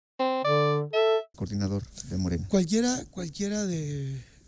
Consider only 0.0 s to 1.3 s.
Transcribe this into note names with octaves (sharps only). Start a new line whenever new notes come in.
C4
D3 D5
A4 E5